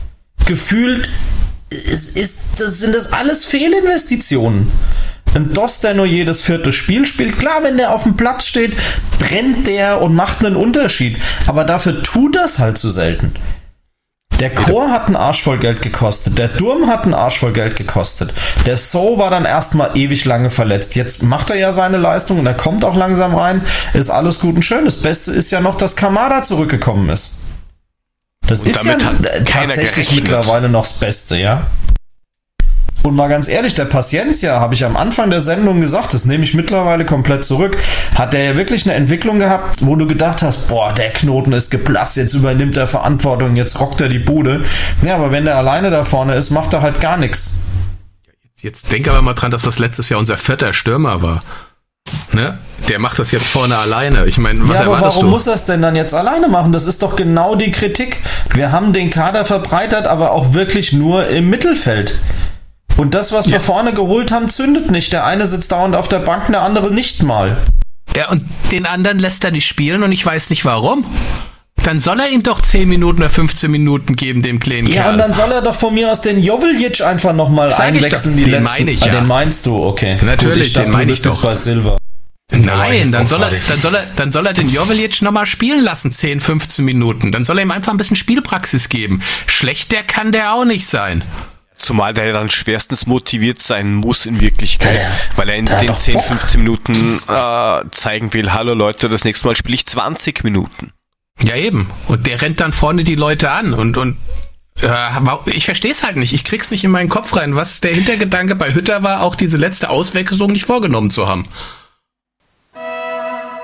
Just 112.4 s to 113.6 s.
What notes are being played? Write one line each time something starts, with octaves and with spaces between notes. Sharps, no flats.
B3 E5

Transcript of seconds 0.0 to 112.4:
Gefühlt ist, ist, das sind das alles Fehlinvestitionen. Ein DOS, der nur jedes vierte Spiel spielt, klar, wenn der auf dem Platz steht, brennt der und macht einen Unterschied. Aber dafür tut das halt zu selten. Der Chor hat einen Arsch voll Geld gekostet. Der Durm hat einen Arsch voll Geld gekostet. Der So war dann erstmal ewig lange verletzt. Jetzt macht er ja seine Leistung und er kommt auch langsam rein. Ist alles gut und schön. Das Beste ist ja noch, dass Kamada zurückgekommen ist. Das Und ist ja tatsächlich gerechnet. mittlerweile noch das Beste, ja. Und mal ganz ehrlich, der Paciencia, habe ich am Anfang der Sendung gesagt, das nehme ich mittlerweile komplett zurück, hat der ja wirklich eine Entwicklung gehabt, wo du gedacht hast, boah, der Knoten ist geplatzt, jetzt übernimmt er Verantwortung, jetzt rockt er die Bude. Ja, aber wenn der alleine da vorne ist, macht er halt gar nichts. Jetzt denk aber mal dran, dass das letztes Jahr unser vierter Stürmer war. Ne? Der macht das jetzt vorne alleine. Ich meine, was ja, aber erwartest warum du? muss er es denn dann jetzt alleine machen? Das ist doch genau die Kritik. Wir haben den Kader verbreitert, aber auch wirklich nur im Mittelfeld. Und das, was Ja. wir vorne geholt haben, zündet nicht. Der eine sitzt dauernd auf der Bank, der andere nicht mal. Ja, und den anderen lässt er nicht spielen und ich weiß nicht warum. Dann soll er ihm doch 10 Minuten oder 15 Minuten geben, dem kleinen Ja, Kerl. und dann soll er doch von mir aus den Joveljic einfach nochmal einwechseln, die Den letzten. meine ich ah, ja. den meinst du, okay. Natürlich, ich dachte, den meine du ich doch. bei Silver. Nein, dann soll, er, dann, soll er, dann soll er den Joveljic nochmal spielen lassen, 10, 15 Minuten. Dann soll er ihm einfach ein bisschen Spielpraxis geben. Schlechter kann der auch nicht sein. Zumal der dann schwerstens motiviert sein muss in Wirklichkeit, Ja, weil er in den doch 10, Bock. 15 Minuten äh, zeigen will, hallo Leute, das nächste Mal spiele ich 20 Minuten. Ja, eben. Und der rennt dann vorne die Leute an und, und äh, ich verstehe es halt nicht. Ich krieg's nicht in meinen Kopf rein, was der Hintergedanke bei Hütter war, auch diese letzte Auswechslung nicht vorgenommen zu haben.